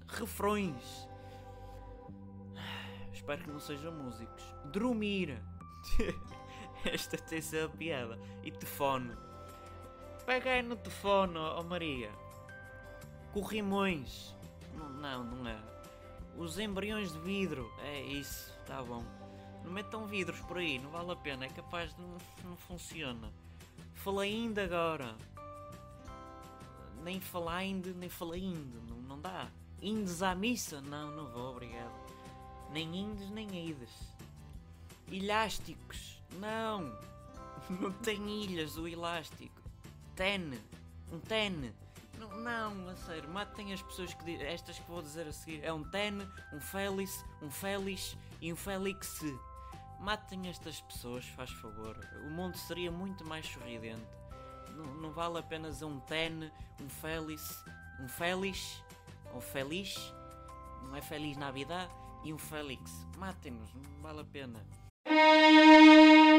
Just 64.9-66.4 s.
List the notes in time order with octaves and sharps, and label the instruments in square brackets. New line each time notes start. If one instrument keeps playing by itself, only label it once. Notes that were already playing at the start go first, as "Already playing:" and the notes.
[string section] D#4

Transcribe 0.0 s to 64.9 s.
Refrões. Espero que não sejam músicos. Dormir. Esta tem ser a piada. E telefone. Pega aí no telefone, oh Maria. Corrimões. Não, não, não é. Os embriões de vidro. É isso, tá bom. Não metam vidros por aí, não vale a pena. É capaz de não, não funciona. Falei ainda agora nem falar nem ainda, não, não dá. Indes à missa? Não, não vou, obrigado. Nem indes, nem ides. Elásticos? Não. Não tem ilhas o elástico. Ten. Um ten. Não, não, a sério, matem as pessoas que di- estas que vou dizer a seguir. É um Ten, um Félix, um Félix e um Félix. Matem estas pessoas, faz favor. O mundo seria muito mais sorridente. Não, vale apenas um Ten, um Félix, um Félix, ou Feliz, não é Feliz Navidad, e um Félix. Matem-nos, não vale a pena.